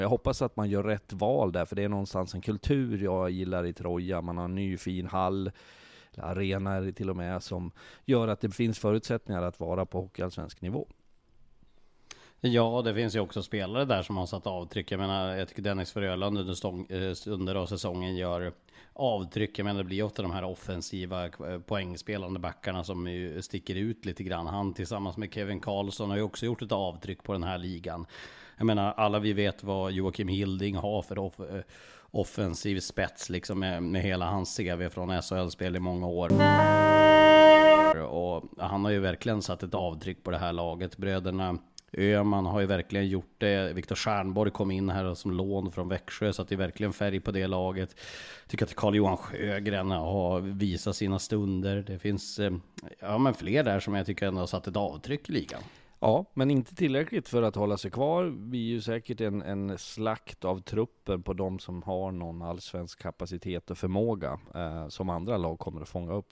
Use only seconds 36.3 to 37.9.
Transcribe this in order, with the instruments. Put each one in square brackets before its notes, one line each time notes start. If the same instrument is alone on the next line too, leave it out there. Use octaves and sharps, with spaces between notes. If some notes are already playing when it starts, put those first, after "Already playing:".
Already playing: [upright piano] G#2 D#3 G3 C4
[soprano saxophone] D4
D#4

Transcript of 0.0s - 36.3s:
Och jag hoppas att man gör rätt val där, för det är någonstans en kultur jag gillar i Troja. Man har en ny fin hall, arena är det till och med, som gör att det finns förutsättningar att vara på hockeyallsvensk nivå. Ja, det finns ju också spelare där som har satt avtryck. Jag menar, jag tycker Dennis Frölund under, stång, eh, under av säsongen gör avtryck. Jag menar, det blir ofta de här offensiva eh, poängspelande backarna som ju sticker ut lite grann. Han tillsammans med Kevin Karlsson har ju också gjort ett avtryck på den här ligan. Jag menar, alla vi vet vad Joakim Hilding har för off eh, offensiv spets liksom med, med hela hans CV från SHL-spel i många år.